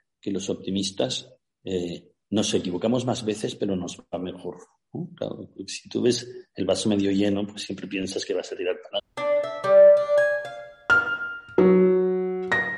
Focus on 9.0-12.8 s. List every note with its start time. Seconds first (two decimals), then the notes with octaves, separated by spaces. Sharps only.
9.17 D4
9.44 E5
9.64 G3
9.97 D4
10.18 G#5
10.45 F5
10.90 F6
11.58 F#3
12.52 A#6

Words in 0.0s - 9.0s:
que los optimistas eh, nos equivocamos más veces, pero nos va mejor. si tú ves el vaso medio lleno, pues siempre piensas que vas a tirar para